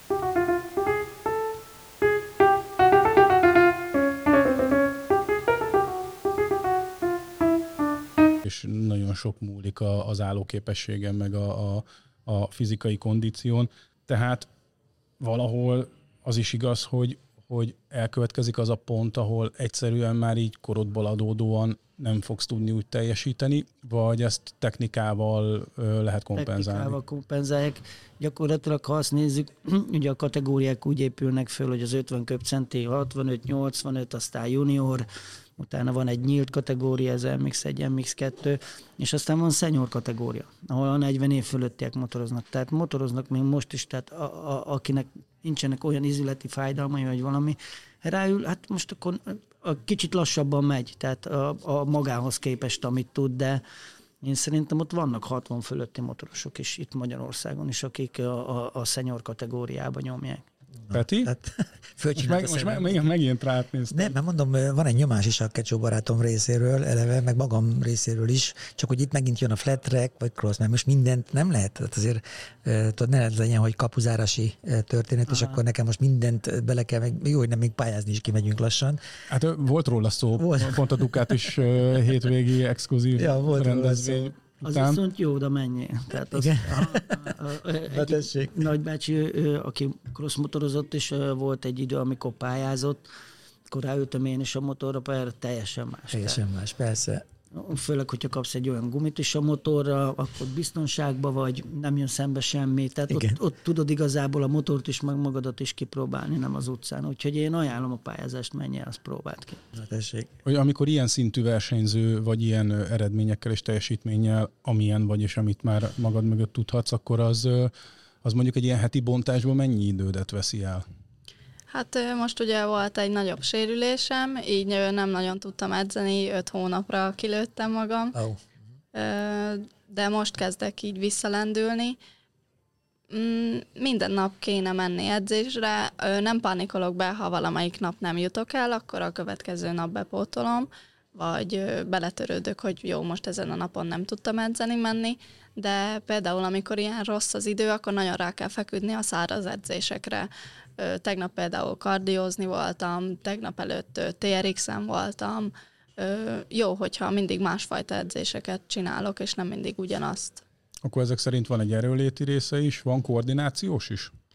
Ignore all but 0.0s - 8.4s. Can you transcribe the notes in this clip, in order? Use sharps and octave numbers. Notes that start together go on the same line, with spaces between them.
G4
F#4
F4
F4
G4
G#4
A4
G#4
G4
F#4
G4
A4
G4
F#4
F4
F4
C#4
D4
C#4
C4
C4
C#4
G4
G#4
A#4
A4
G4
F#4
G4
G#4
G4
F#4
F4
E4
D4
D#4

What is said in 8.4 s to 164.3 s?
és nagyon sok múlik az állóképességen, meg a, a, a fizikai kondíción. Tehát valahol az is igaz, hogy hogy elkövetkezik az a pont, ahol egyszerűen már így korodból adódóan nem fogsz tudni úgy teljesíteni, vagy ezt technikával lehet kompenzálni? Technikával kompenzálják. Gyakorlatilag, ha azt nézzük, ugye a kategóriák úgy épülnek föl, hogy az 50 köpcenti 65-85, aztán junior, utána van egy nyílt kategória, ez MX1, MX2, és aztán van senior kategória, ahol a 40 év fölöttiek motoroznak. Tehát motoroznak még most is, tehát a, a, akinek nincsenek olyan izületi fájdalmai, vagy valami, ráül, hát most akkor a kicsit lassabban megy, tehát a, a magához képest, amit tud, de én szerintem ott vannak 60 fölötti motorosok is itt Magyarországon is, akik a, a, a senior kategóriában nyomják. Peti? Tehát, most, meg, most meg, meg, megint rátnéztem. Nem, mert mondom, van egy nyomás is a Kecsó barátom részéről, eleve, meg magam részéről is, csak hogy itt megint jön a flat track, vagy cross, mert most mindent nem lehet, tehát azért tudod, ne lehet legyen, hogy kapuzárási történet, Aha. és akkor nekem most mindent bele kell, meg jó, hogy nem még pályázni is kimegyünk lassan. Hát volt róla szó, volt. pont a Dukát is hétvégi exkluzív ja, volt rendezvény az után... viszont jó, oda mennyi. Tehát az, Igen. A, a, a, egy nagybácsi, aki crossmotorozott, és volt egy idő, amikor pályázott, akkor ráültem én is a motorra, pályára, teljesen más. Teljesen más, persze. Főleg, hogyha kapsz egy olyan gumit is a motorra, akkor biztonságban vagy, nem jön szembe semmi. Tehát ott, ott, tudod igazából a motort is, meg magadat is kipróbálni, nem az utcán. Úgyhogy én ajánlom a pályázást, menj el, azt próbált ki. Na tessék. Hogy amikor ilyen szintű versenyző, vagy ilyen eredményekkel és teljesítménnyel, amilyen vagy, és amit már magad mögött tudhatsz, akkor az, az mondjuk egy ilyen heti bontásban mennyi idődet veszi el? Hát most ugye volt egy nagyobb sérülésem, így nem nagyon tudtam edzeni, öt hónapra kilőttem magam, oh. de most kezdek így visszalendülni. Mm, minden nap kéne menni edzésre, nem pánikolok be, ha valamelyik nap nem jutok el, akkor a következő nap bepótolom, vagy beletörődök, hogy jó, most ezen a napon nem tudtam edzeni menni, de például amikor ilyen rossz az idő, akkor nagyon rá kell feküdni a száraz edzésekre. Tegnap például kardiózni voltam, tegnap előtt TRX-en voltam. Jó, hogyha mindig másfajta edzéseket csinálok, és nem mindig ugyanazt. Akkor ezek szerint van egy erőléti része is, van koordinációs is?